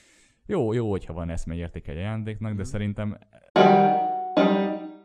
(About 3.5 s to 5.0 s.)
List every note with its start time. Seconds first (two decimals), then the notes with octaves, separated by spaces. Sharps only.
3.56 D#3 G3 D#4 F#4
4.37 G3 D#4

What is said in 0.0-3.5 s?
Jó, jó, hogyha van eszmei érték egy ajándéknak, de szerintem